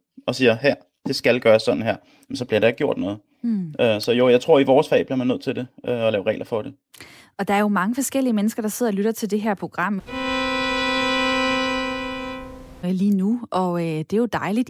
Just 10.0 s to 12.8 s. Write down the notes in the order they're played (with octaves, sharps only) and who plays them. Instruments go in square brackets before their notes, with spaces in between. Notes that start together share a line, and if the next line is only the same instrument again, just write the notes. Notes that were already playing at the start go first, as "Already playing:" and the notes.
[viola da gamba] C4 B4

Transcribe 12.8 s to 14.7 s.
øh, lige nu, og øh, det er jo dejligt.